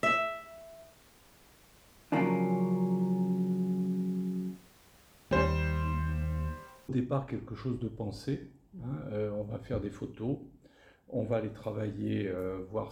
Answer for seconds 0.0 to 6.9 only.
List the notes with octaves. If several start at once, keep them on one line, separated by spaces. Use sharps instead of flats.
E5
C#3 F3 F#3 A#3 C#4 D4
D#2 G3 C5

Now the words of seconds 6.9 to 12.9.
départ quelque chose de pensé. Hein, euh, on va faire des photos, on va les travailler, voir